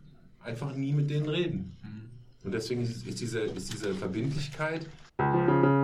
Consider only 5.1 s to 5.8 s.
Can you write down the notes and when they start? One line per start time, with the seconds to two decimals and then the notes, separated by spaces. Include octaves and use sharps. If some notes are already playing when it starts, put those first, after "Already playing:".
5.19 C#2
5.33 F3
5.48 C#3
5.63 C#3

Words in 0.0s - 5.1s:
einfach nie mit denen reden. Und deswegen ist, diese, ist diese Verbindlichkeit,